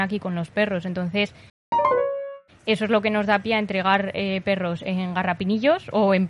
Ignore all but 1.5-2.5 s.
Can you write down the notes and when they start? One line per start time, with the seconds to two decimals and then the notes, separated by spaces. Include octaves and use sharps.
1.72 A#5
1.78 D5
1.85 C6
1.91 B4
1.97 C#5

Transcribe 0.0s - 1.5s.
aquí con los perros. Entonces,